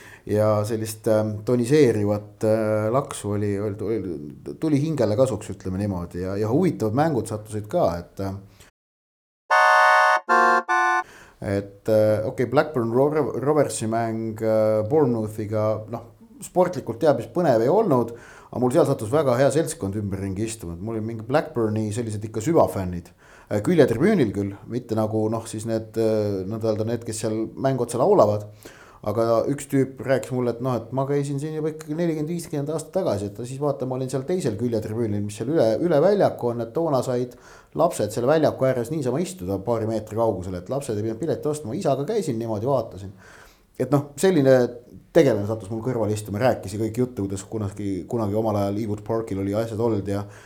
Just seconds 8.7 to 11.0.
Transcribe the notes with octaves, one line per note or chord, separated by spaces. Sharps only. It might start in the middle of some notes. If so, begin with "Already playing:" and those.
C#5 D#5 F#5 A5 A#5 C6
A#3 F4 F#4 C5 A5 F6
F4 F#5 A5 D6